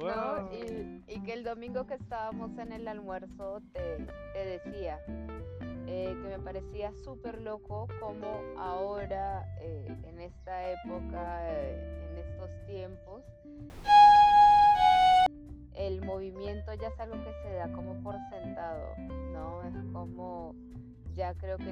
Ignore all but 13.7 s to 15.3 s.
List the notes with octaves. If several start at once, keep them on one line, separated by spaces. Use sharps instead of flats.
G#5
G#5
F#5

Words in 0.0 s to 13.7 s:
wow. Y, y que el domingo que estábamos en el almuerzo te, te decía eh, que me parecía súper loco como ahora, eh, en esta época, en estos tiempos,